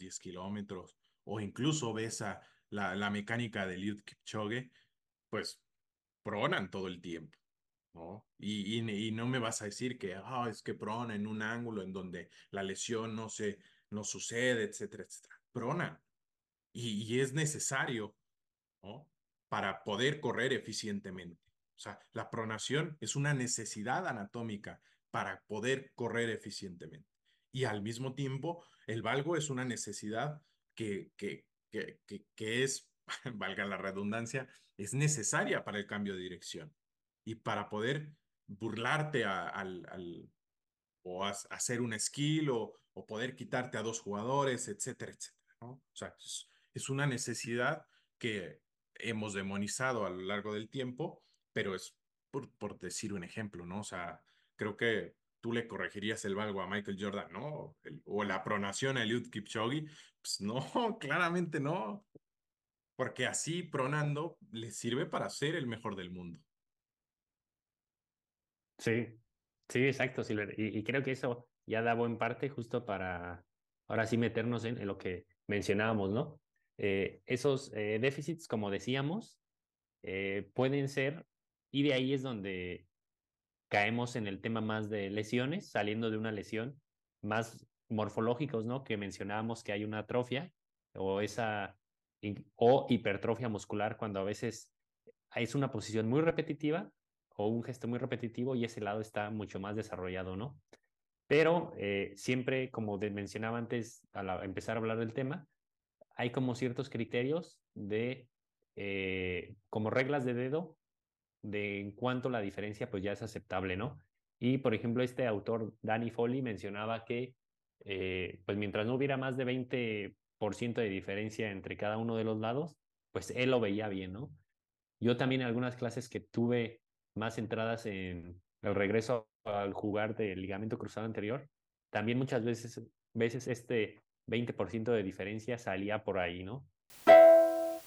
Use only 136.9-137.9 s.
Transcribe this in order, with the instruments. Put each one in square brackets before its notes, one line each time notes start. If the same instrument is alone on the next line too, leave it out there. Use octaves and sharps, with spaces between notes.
[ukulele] E4 C5 E5 F#5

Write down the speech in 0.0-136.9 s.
10 kilómetros, o incluso ves a la, la mecánica de Eliud Kipchoge, pues pronan todo el tiempo. ¿no? Y, y, y, no me vas a decir que oh, es que prona en un ángulo en donde la lesión no se no sucede, etcétera, etcétera. Pronan. Y, y es necesario ¿no? para poder correr eficientemente. O sea, la pronación es una necesidad anatómica para poder correr eficientemente. Y al mismo tiempo, el valgo es una necesidad que, que, que, que, que es, valga la redundancia, es necesaria para el cambio de dirección y para poder burlarte al, al, o hacer un skill o, o, poder quitarte a dos jugadores, etcétera, etcétera. ¿no? O sea, es, es una necesidad que hemos demonizado a lo largo del tiempo, pero es por, por decir un ejemplo, ¿no? O sea, creo que tú le corregirías el valgo a Michael Jordan, ¿no? O la pronación a Eliud Kipchoge, pues no, claramente no, porque así pronando le sirve para ser el mejor del mundo. Sí, sí, exacto, Silver. Y, creo que eso ya da buen parte justo para ahora sí meternos en, en lo que mencionábamos, ¿no? Eh, esos eh, déficits, como decíamos, eh, pueden ser, y de ahí es donde caemos en el tema más de lesiones, saliendo de una lesión, más morfológicos, ¿no? Que mencionábamos que hay una atrofia o esa o hipertrofia muscular cuando a veces es una posición muy repetitiva o un gesto muy repetitivo y ese lado está mucho más desarrollado, ¿no? Pero eh, siempre, como mencionaba antes al empezar a hablar del tema, hay como ciertos criterios de, eh, como reglas de dedo, de en cuanto la diferencia pues ya es aceptable, ¿no? Y por ejemplo, este autor, Danny Foley, mencionaba que eh, pues mientras no hubiera más de 20% de diferencia entre cada uno de los lados, pues él lo veía bien, ¿no? Yo también en algunas clases que tuve más entradas en el regreso al jugar del ligamento cruzado anterior, también muchas veces, veces este 20% de diferencia salía por ahí, ¿no?